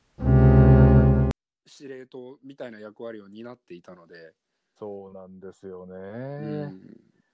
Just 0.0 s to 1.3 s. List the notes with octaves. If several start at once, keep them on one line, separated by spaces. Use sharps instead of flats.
C#2 C3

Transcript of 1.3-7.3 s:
司令塔みたいな役割を担っていたので、そうなんですよね。うん。